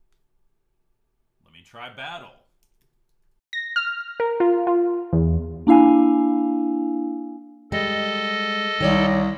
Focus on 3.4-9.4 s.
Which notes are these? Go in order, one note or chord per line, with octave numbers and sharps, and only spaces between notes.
A#6
F6
A#4
F4
F4
E2
A#3 D4 E4 F5 G#5
G3 G#3 A4 D#5
C2 D#3 C#5 D5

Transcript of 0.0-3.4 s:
Let me try battle.